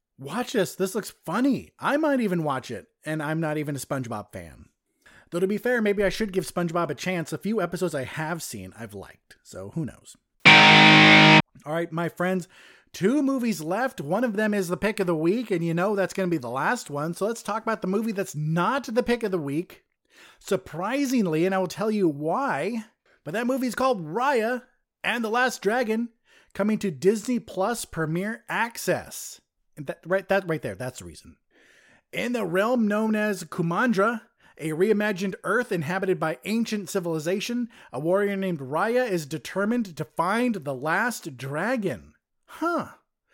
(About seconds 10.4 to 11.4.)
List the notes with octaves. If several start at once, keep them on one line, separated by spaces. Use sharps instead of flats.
G#2 D#3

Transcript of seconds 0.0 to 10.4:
watch this. This looks funny. I might even watch it, and I'm not even a SpongeBob fan. Though to be fair, maybe I should give SpongeBob a chance. A few episodes I have seen, I've liked. So who knows?